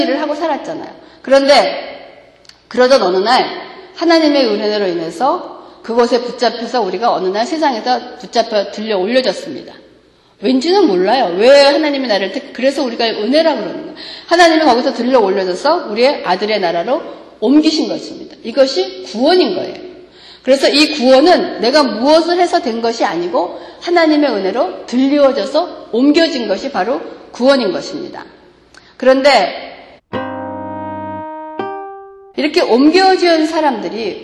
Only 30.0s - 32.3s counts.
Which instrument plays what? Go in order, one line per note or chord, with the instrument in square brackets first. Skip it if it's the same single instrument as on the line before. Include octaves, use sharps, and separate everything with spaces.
[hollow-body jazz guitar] G2 C4 [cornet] D#4
[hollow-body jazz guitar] G4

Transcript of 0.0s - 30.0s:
일을 하고 살았잖아요. 그런데 그러던 어느 날 하나님의 은혜로 인해서 그곳에 붙잡혀서 우리가 어느 날 세상에서 붙잡혀 들려 올려졌습니다. 왠지는 몰라요. 왜 하나님의 나라를 특 그래서 우리가 은혜라 그러는 거예요. 하나님이 거기서 들려 올려져서 우리의 아들의 나라로 옮기신 것입니다. 이것이 구원인 거예요. 그래서 이 구원은 내가 무엇을 해서 된 것이 아니고 하나님의 은혜로 들려져서 옮겨진 것이 바로 구원인 것입니다. 그런데